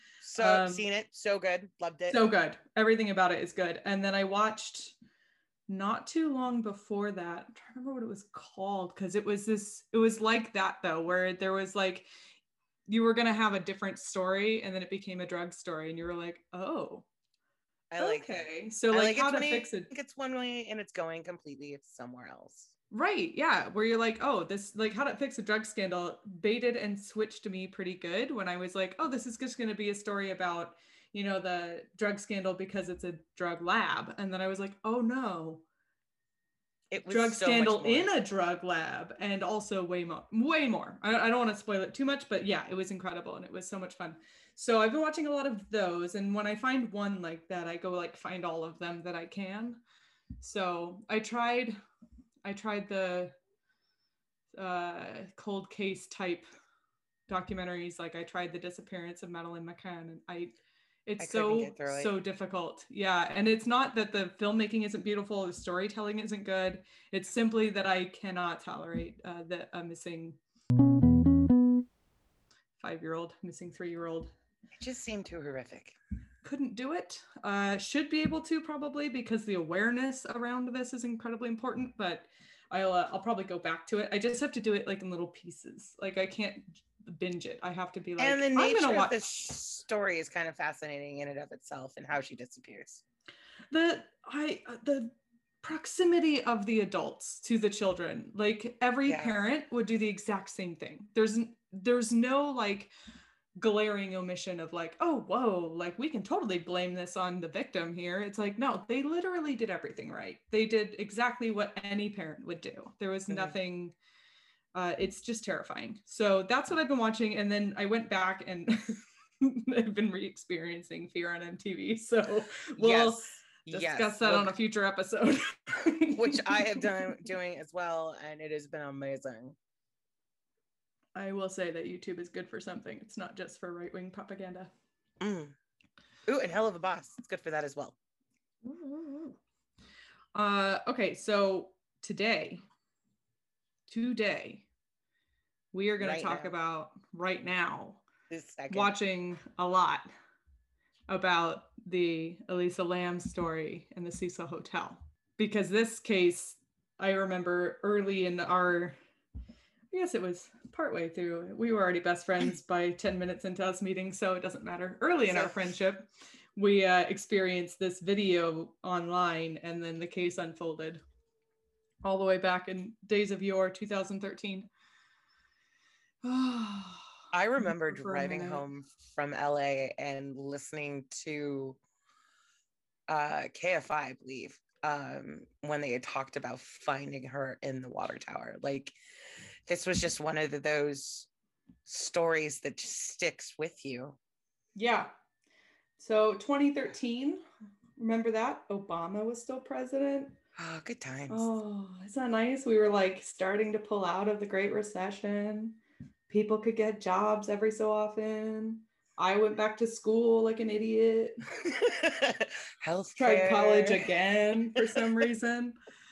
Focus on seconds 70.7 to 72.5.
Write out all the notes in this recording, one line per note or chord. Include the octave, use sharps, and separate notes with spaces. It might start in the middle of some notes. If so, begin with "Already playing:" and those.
Already playing: B2
C#4
E2 B3
C#4
B3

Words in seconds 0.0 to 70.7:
So Um, seen it. So good. Loved it. So good. Everything about it is good. And then I watched not too long before that. I'm trying to remember what it was called because it was this, it was like that though, where there was like, you were going to have a different story and then it became a drug story. And you were like, oh, I like it. okay. So, I like, how to fix it it. gets one way and it's going completely It's somewhere else. Right. Yeah. Where you're like, oh, this, like, how to fix a drug scandal baited and switched to me pretty good when I was like, oh, this is just going to be a story about, you know, the drug scandal because it's a drug lab. And then I was like, oh no, It was drug so scandal in a drug lab and also way more, way more. I, I don't want to spoil it too much, but yeah, it was incredible and it was so much fun. So I've been watching a lot of those. And when I find one like that, I go like find all of them that I can. So I tried, I tried the uh, cold case type documentaries. Like I tried the disappearance of Madeleine McCann, and I, it's I so it. so difficult. Yeah, and it's not that the filmmaking isn't beautiful, the storytelling isn't good. It's simply that I cannot tolerate uh, the a missing